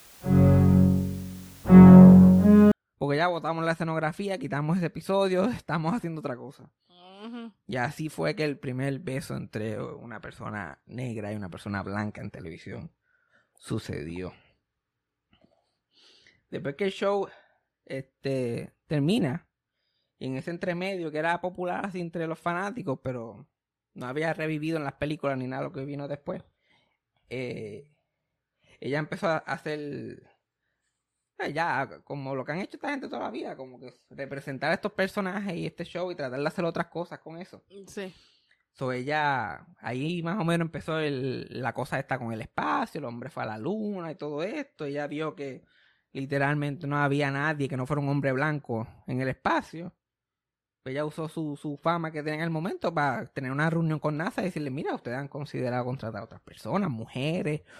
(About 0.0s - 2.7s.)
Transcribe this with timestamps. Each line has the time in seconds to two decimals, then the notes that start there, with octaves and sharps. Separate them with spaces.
0.24 F#1 F#2 C#3 F#3
1.68 F#1 F#2 C#3 F#3
2.39 G#3